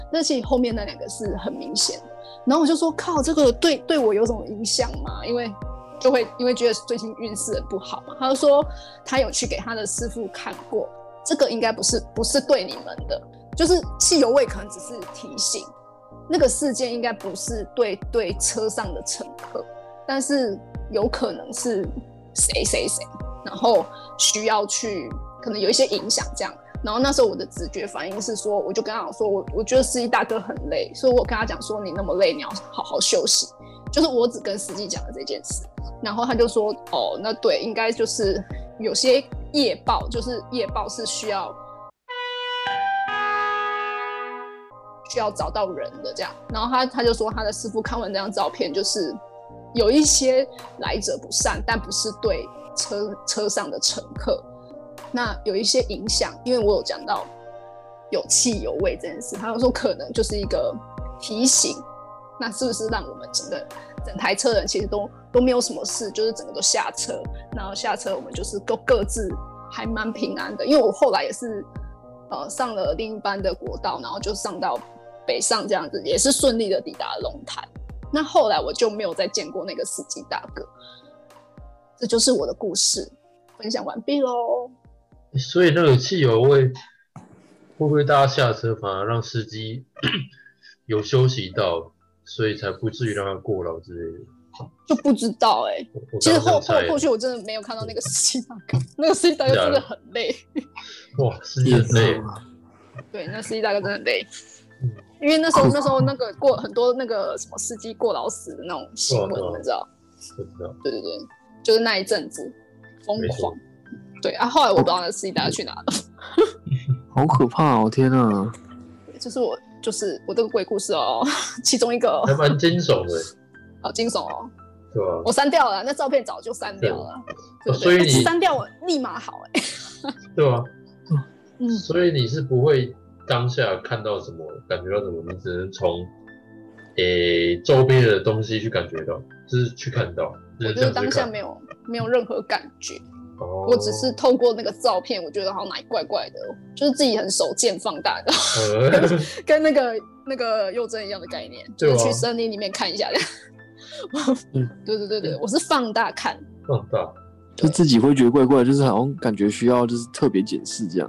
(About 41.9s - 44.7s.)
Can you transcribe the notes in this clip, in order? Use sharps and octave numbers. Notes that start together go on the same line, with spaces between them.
B4
G5
B3 G#4